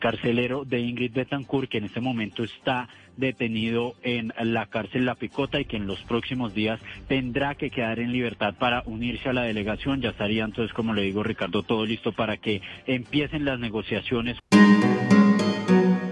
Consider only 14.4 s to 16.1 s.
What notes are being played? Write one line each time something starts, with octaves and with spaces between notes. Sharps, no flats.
G#3 D#4
B2
G#3 C#4
A2 D#5
F#3 B3